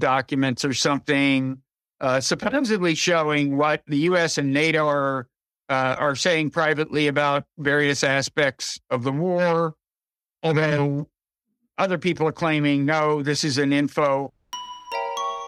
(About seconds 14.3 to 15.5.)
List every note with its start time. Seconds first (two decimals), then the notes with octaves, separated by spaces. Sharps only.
14.53 B5
14.92 A#4 C#5 E5 G5 A#5
15.17 C#6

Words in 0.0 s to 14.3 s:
documents or something, uh, supposedly showing what the U.S. and NATO are uh, are saying privately about various aspects of the war. Although other people are claiming, no, this is an info